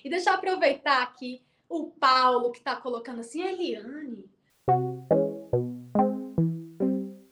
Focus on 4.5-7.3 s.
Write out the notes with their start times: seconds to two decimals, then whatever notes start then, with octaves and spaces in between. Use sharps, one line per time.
4.68 C3 F#4
5.11 E3 G#3 C#4
5.53 B2
5.95 G#3 C4
6.38 E3
6.80 G3 C4